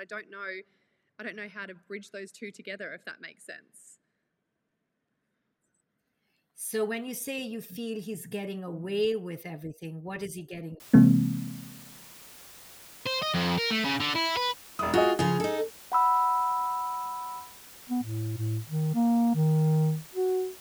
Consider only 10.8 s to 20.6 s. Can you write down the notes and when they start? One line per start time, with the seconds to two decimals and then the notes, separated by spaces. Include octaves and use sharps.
10.94 C3 E3 G#3 A#3 C4
13.07 C5
13.23 D#5
13.35 F2
13.58 A#4
13.71 A3
13.85 C#3
14.00 D3
14.15 E4
14.37 B4
14.79 E1 E4 D#6
14.94 F4 F#4 G#4 D#5
15.19 C#3 F3 F4 G#4
15.40 D#4 A4
15.92 F#5 B5 E6
17.90 B3
18.03 A2
18.38 A2
18.69 D#3
18.94 A#3
19.35 D#3
20.15 F#4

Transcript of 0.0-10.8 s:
don't know I don't know how to bridge those two together if that makes sense. So when you say you feel he's getting away with everything, what is he getting